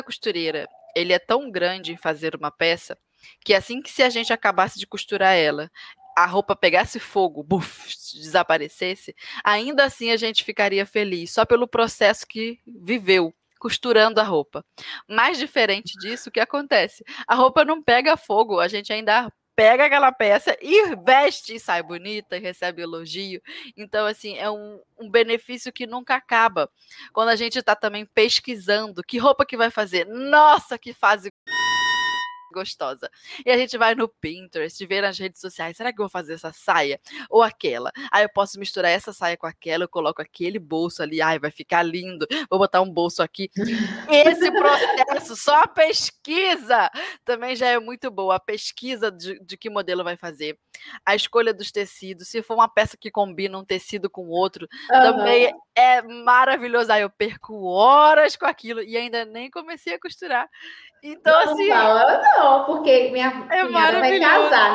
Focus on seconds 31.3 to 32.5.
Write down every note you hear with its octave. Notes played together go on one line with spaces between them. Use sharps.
B5 A#6